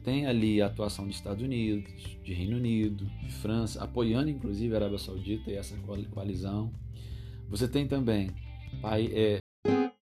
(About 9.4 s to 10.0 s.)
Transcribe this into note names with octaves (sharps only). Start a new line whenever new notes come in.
B3 C4 G#4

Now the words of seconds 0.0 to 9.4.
tem ali a atuação dos Estados Unidos, de Reino Unido, de França, apoiando inclusive a Arábia Saudita e essa coalizão. Você tem também é,